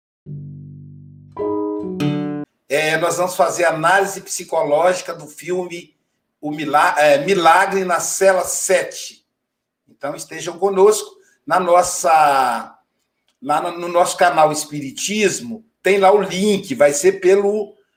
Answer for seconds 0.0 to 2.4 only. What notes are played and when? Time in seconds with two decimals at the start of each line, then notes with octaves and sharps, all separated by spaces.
0.26 G1
1.37 D#4 G#4 B5
1.83 F#3
2.00 D3